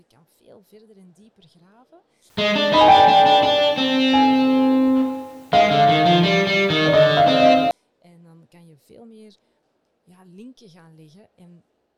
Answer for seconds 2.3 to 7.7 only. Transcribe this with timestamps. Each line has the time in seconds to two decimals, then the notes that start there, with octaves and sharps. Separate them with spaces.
2.38 G#3
2.56 D4
2.73 D#4 B5
2.80 G#5
2.88 D4 G5
2.97 G#5
3.08 D4
3.26 D4
3.43 D4
3.78 C4
4.13 G#5
5.53 G#3 F5
5.71 D3
5.89 D#3
6.06 F3
6.23 G3
6.47 G3
6.70 D#3
6.86 D5
6.93 D3 D#5
7.17 F5
7.28 C4
7.40 D#5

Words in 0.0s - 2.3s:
Je kan veel verder en dieper graven